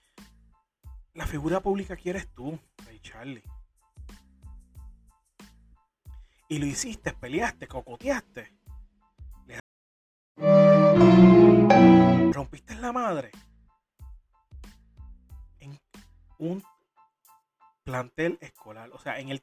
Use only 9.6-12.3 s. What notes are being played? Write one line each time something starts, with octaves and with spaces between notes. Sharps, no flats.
D#3 G3 D5
B1 F3 F#3 E4 F4
G#3
B1 F#2 B3 E4 C#5 G5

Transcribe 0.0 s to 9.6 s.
la figura pública que eres tú, Ray Charlie. Y lo hiciste, peleaste, cocoteaste. Le